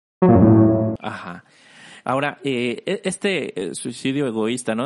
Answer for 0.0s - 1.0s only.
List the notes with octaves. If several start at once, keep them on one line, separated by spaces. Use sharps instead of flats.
F#3
A#2
F#2
A2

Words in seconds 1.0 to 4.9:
Ajá. Ahora, eh, e- este eh, suicidio egoísta, ¿no?